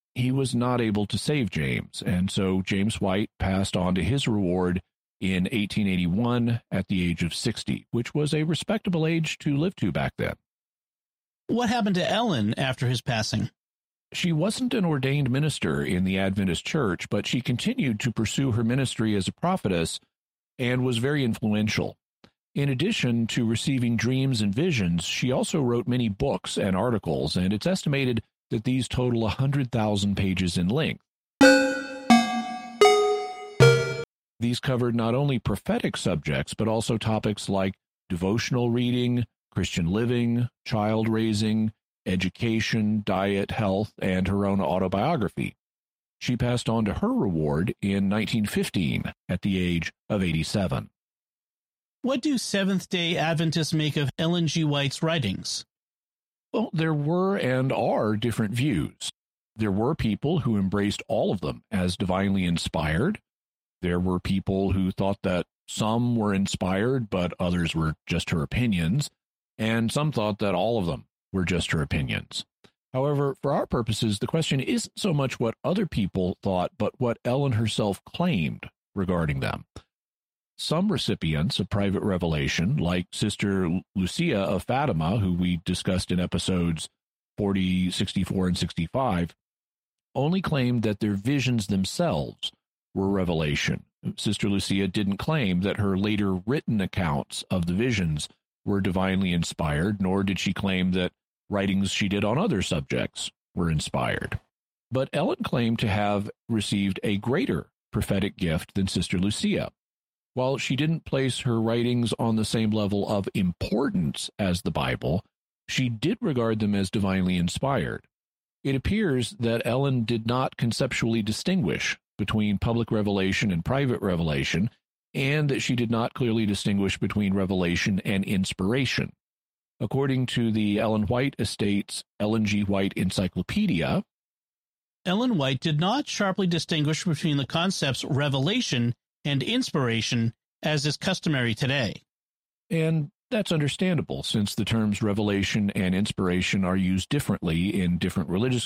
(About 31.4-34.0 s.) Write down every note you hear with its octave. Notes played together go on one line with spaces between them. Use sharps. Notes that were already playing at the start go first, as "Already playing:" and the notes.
C#4 C5 F#6
A#3 F#5
G#4 F#5
C3 A#4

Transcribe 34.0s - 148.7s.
These covered not only prophetic subjects, but also topics like devotional reading, Christian living, child raising, education, diet, health, and her own autobiography. She passed on to her reward in 1915 at the age of 87. What do Seventh day Adventists make of Ellen G. White's writings? Well, there were and are different views. There were people who embraced all of them as divinely inspired. There were people who thought that some were inspired, but others were just her opinions. And some thought that all of them were just her opinions. However, for our purposes, the question isn't so much what other people thought, but what Ellen herself claimed regarding them. Some recipients of private revelation, like Sister Lucia of Fatima, who we discussed in episodes 40, 64, and 65, only claimed that their visions themselves were revelation. Sister Lucia didn't claim that her later written accounts of the visions were divinely inspired, nor did she claim that writings she did on other subjects were inspired. But Ellen claimed to have received a greater prophetic gift than Sister Lucia. While she didn't place her writings on the same level of importance as the Bible, she did regard them as divinely inspired. It appears that Ellen did not conceptually distinguish between public revelation and private revelation, and that she did not clearly distinguish between revelation and inspiration. According to the Ellen White Estates Ellen G. White Encyclopedia, Ellen White did not sharply distinguish between the concepts revelation and inspiration as is customary today. And that's understandable since the terms revelation and inspiration are used differently in different religious